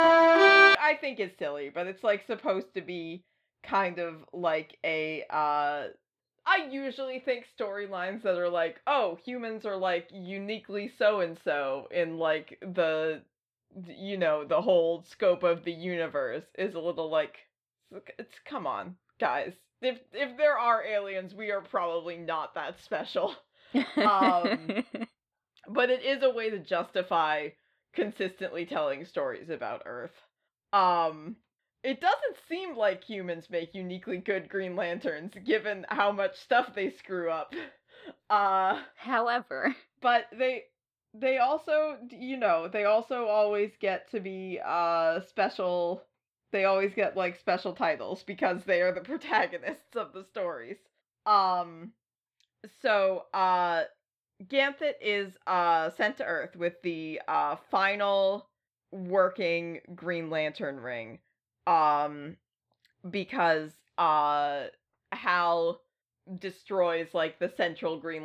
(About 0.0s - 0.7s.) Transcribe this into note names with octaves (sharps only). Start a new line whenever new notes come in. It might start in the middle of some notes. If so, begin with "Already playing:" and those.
Already playing: E4
G4